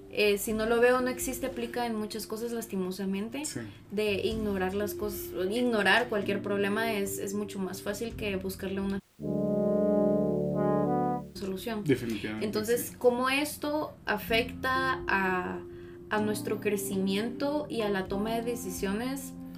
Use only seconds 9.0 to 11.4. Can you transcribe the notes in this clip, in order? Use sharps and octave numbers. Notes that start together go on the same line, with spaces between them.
D2 D3 F#3 G#3
G#3
B3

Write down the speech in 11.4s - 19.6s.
solución definitivamente entonces cómo esto afecta a a nuestro crecimiento y a la toma de decisiones